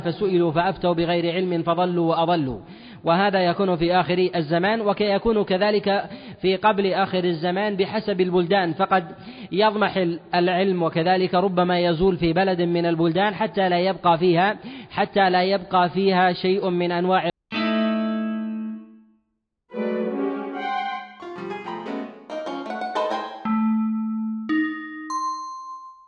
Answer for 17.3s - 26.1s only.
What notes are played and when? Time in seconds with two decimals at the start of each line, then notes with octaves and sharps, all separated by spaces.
17.52 A3 D#4 E4
19.73 F#3 G#3 A3 B4 D5
20.10 G#3 C#4 F#4 G4
20.54 F#5 G5 C6
21.20 F4 C#6
21.36 F3 G3
21.50 G#4 G#5
21.64 F3 A3 G5 A#5 B5
21.86 G#3 A3 B3 C#4 F#4
22.30 A#3 D#4 A#4
22.46 F3 C#4
22.66 A3 F#5
22.81 F#5
22.95 A4 B4 C5 D#5 A5
23.10 G#4 C5 G5 G#5 A#5
23.45 A3
24.49 D#4
25.10 C6